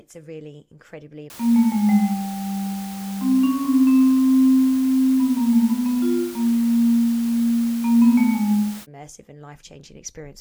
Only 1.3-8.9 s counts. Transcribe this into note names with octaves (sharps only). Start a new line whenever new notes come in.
A#3
A3
G#3
G3
C4
C#4
C4
C4
B3
A#3
A3
B3
B3
F4
A#3
A#3
B3
A3
G#3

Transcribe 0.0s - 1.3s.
it's a really incredibly